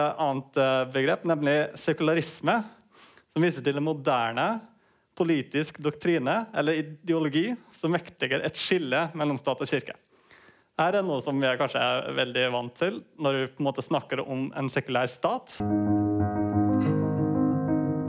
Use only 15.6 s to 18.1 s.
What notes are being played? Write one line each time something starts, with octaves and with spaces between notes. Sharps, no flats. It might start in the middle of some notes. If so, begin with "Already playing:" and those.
Already playing: G#2 G#3
D#4
G#2
G#3
G#2
D#4
G#2
C4
D#3
D#4
D#3
C4
D#3
D#4
D#3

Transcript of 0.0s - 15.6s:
annet begrep, nemlig sekularisme, som viser til det moderne politisk doktrine eller ideologi som vektiger et skille mellom stat og kirke. Her er noe som vi kanskje er veldig vant til når vi på en måte snakker om en sekulær stat.